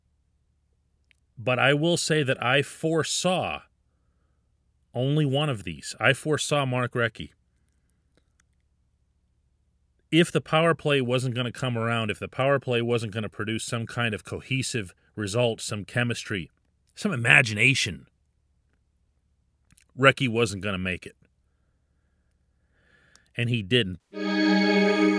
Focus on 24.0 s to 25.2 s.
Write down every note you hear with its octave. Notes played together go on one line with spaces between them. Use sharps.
G3 D#4 G#4 G#5 C#7